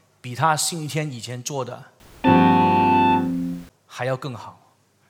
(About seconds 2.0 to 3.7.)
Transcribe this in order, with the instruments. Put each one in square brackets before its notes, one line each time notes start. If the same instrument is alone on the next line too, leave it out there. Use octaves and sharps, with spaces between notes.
[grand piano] G2 A#2 F#4 [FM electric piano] F3 C4 [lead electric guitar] G5 A5